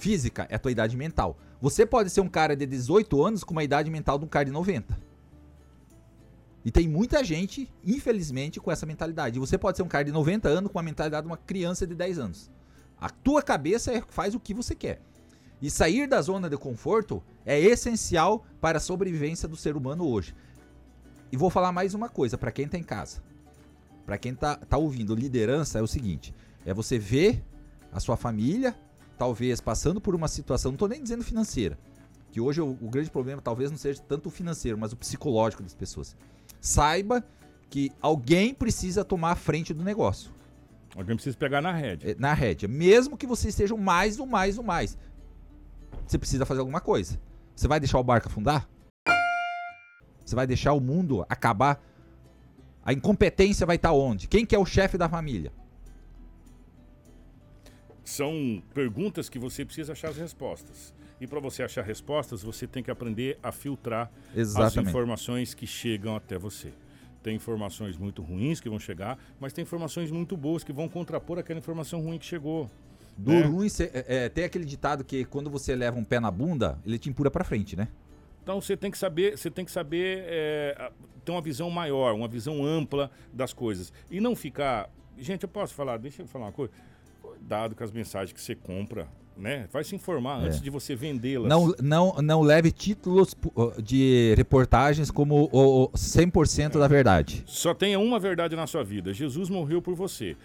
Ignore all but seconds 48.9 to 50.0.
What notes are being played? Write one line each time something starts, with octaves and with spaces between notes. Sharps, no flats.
F5 F6 D7